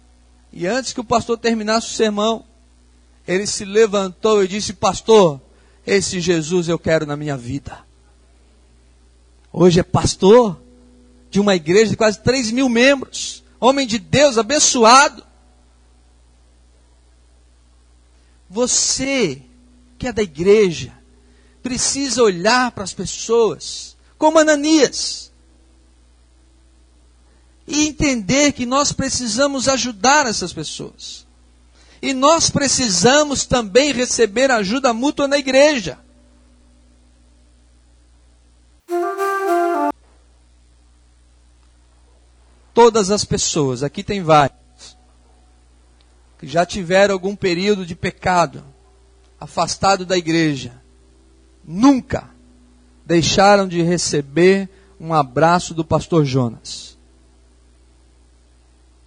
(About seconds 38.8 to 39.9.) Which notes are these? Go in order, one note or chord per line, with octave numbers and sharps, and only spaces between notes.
F4
G4
G4
F4
D4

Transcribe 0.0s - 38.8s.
E antes que o pastor terminasse o sermão, ele se levantou e disse: Pastor, esse Jesus eu quero na minha vida. Hoje é pastor de uma igreja de quase 3 mil membros, homem de Deus, abençoado. Você que é da igreja, precisa olhar para as pessoas como Ananias e entender que nós precisamos ajudar essas pessoas. E nós precisamos também receber ajuda mútua na igreja.